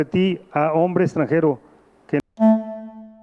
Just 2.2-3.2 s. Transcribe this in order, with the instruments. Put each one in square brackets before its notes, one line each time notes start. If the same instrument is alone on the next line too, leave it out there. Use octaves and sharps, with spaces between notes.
[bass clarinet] A3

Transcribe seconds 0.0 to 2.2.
ti a hombre extranjero que